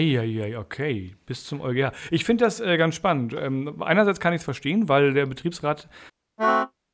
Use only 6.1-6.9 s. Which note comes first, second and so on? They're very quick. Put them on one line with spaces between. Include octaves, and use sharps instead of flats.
A3 F#4 C4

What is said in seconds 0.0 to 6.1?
Eieiei, okay, bis zum EuGH. Ich finde das äh, ganz spannend. Ähm, einerseits kann ich es verstehen, weil der Betriebsrat